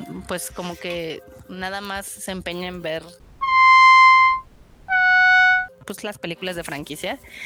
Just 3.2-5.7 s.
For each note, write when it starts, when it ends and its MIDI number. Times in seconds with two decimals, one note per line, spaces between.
3.44 4.34 84
4.91 5.65 78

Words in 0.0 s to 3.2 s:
pues como que nada más se empeña en ver